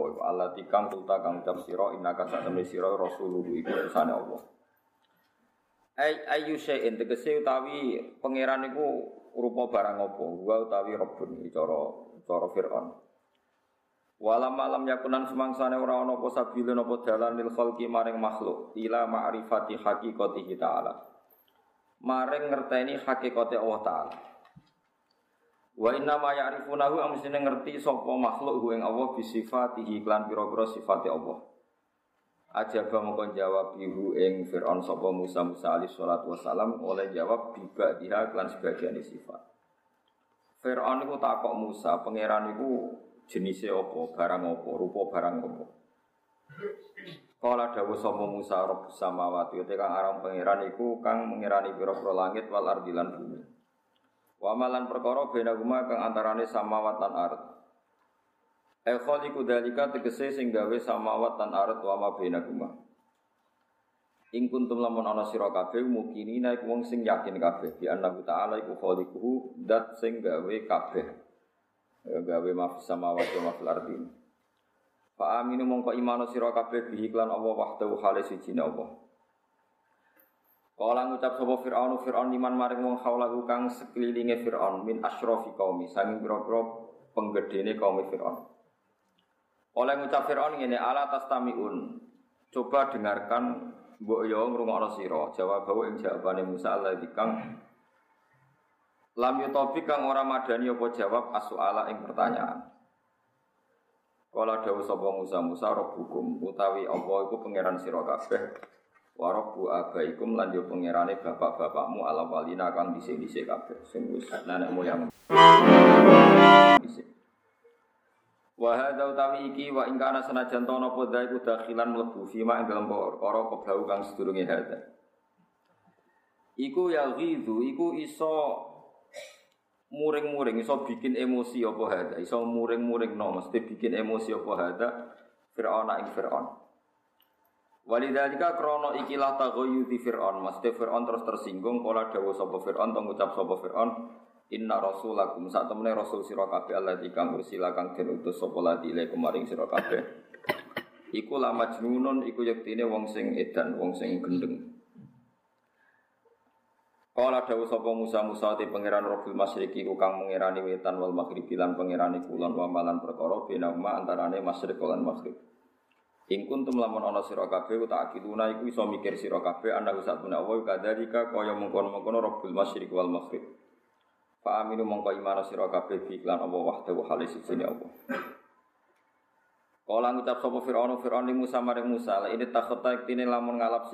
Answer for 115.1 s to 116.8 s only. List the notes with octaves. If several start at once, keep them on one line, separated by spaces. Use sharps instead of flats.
E3 G4 G#4 B5 C6
F3 F#3 A3 C4 D4 D#4
E3 G3 A#3 C#4 C#5
D4 F4 B5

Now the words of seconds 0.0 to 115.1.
Iku Allah tikang kulta kang ucap sira innaka sak temne sira rasulullah iku utusane Allah. Ay ayu syai'in tegese utawi pangeran iku rupa barang apa? Wa utawi rabbun cara cara Firaun. Walam malam yakunan semangsane ora ana apa sabilun apa dalan lil khalqi maring makhluk ila ma'rifati haqiqatihi ta'ala. Maring ngerteni hakikate Allah taala Wa inna ma ya'rifunahu amsine ngerti sapa makhluk hu ing Allah bi sifatihi lan pira-pira sifate Allah. Ajaba mongko jawab ibu ing Fir'aun sapa Musa Musa alaihi salatu wasalam oleh jawab biba diha lan sebagian sifat. Fir'aun iku takok Musa, pangeran iku jenisnya apa, barang apa, rupa barang apa. Kala dawuh sapa Musa rabbus samawati, te kang aran pangeran iku kang mengirani pira-pira langit wal ardi lan bumi. Wa malan perkara bena guma kang antarane samawat lan ard. E khaliqu dalika tegese sing gawe samawat lan ard wa ma bena guma. Ing kuntum lamun ana sira kabeh mukminina iku wong sing yakin kabeh bi annahu ta'ala iku khaliquhu dat sing gawe kabeh. Gawe mafis samawat wa mafil ardi. Fa aminu mongko imano sira kabeh bi iklan Allah wahdahu khale siji Allah. Kala ngucap sapa Fir'aun Fir'aun liman maring wong haulahu kang sekelilinge Fir'aun min asyrafi qaumi sanging pira-pira penggedene kaum Fir'aun. Oleh ngucap Fir'aun ngene ala tastamiun. Coba dengarkan mbok yo ngrungokno sira. Jawab bahwa ing jawabane Musa Allah dikang lam yutobi kang ora madani apa jawab asuala ing pertanyaan. Kala dawuh sapa Musa Musa rabbukum utawi apa iku pangeran sira kabeh Warobu abaikum lan yo pangerane bapak-bapakmu ala walina kang dhisik-dhisik kabeh sing wis nenek moyang